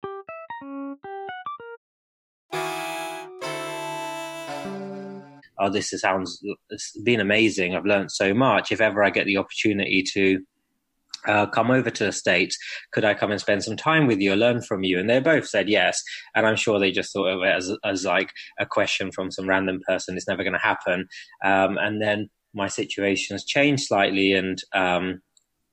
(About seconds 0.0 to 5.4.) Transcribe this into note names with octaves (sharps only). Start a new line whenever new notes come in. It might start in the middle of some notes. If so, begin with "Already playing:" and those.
G4
E5
A#5
C#4
G4
F#5
D6
A#4
D#3 E3 A#3 E4 F#4 G#5 D6 D#6
D3 E4 A4 C5
C#3
G3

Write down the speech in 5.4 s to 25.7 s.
"Oh, this sounds it's been amazing. I've learned so much. If ever I get the opportunity to." Uh, come over to the States. Could I come and spend some time with you, or learn from you? And they both said yes. And I'm sure they just thought of it as, as like a question from some random person. It's never going to happen. Um, and then my situations changed slightly and, um,